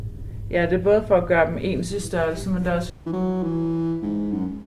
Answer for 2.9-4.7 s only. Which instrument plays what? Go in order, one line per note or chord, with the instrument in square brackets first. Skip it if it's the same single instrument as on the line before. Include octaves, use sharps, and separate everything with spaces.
[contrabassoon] E3
F#3
E3
G#2
F#2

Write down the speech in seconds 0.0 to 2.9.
Ja, det er både for at gøre dem ens i størrelse, men det er også